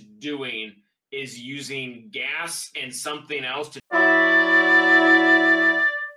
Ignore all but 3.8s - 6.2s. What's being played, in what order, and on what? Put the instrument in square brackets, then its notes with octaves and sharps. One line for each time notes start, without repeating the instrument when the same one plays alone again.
[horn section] F#3 E4 [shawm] D5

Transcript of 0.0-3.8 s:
doing is using gas and something else to